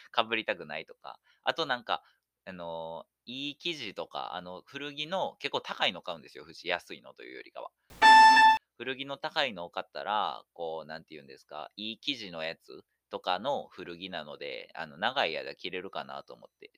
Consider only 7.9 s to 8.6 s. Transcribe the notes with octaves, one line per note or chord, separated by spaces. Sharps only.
A5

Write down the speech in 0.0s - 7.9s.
被りたくないとか、あとなんか、あのいい生地とか、あの、古着の結構高いの買うんですよ、ふし安いのというよりかは。